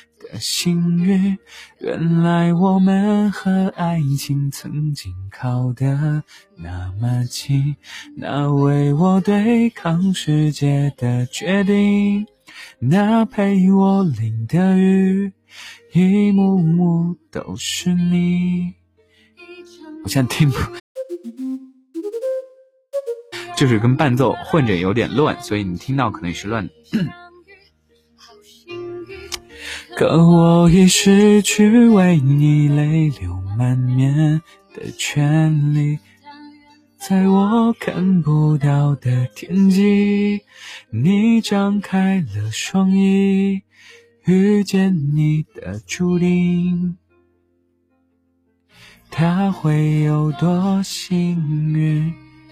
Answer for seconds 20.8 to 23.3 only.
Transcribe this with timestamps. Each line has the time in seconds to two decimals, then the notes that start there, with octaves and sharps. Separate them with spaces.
20.96 C5
21.09 F4
21.24 A#3
21.37 C4
21.95 E4
22.03 G#4
22.12 A#4
22.22 C5
22.93 C#5
23.07 A#4